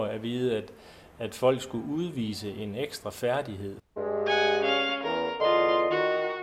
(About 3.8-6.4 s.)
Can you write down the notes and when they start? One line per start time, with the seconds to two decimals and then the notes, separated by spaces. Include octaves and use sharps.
3.97 G2 G#3
4.26 F#5 G#5
4.63 C#4 F5
5.04 E2 A#4
5.40 E2 D3 F4 D#5 C6
5.90 D#3 F#4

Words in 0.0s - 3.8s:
at vide, at, at folk skulle udvise en ekstra færdighed